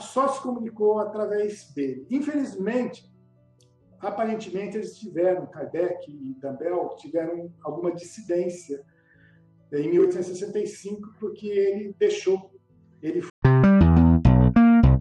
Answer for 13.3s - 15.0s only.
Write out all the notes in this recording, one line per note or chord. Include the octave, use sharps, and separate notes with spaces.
C3
G3
E2
E2
B1
A#3
C2